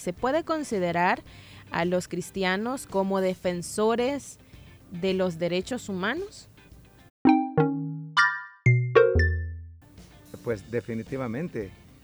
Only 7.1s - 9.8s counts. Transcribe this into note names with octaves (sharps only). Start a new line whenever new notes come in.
C4 D#4 G5
D#3 C#4
B5 D6 F6 G6 A6 A#6
B2 C7
F#4 A4 A#4 C5
E2 A6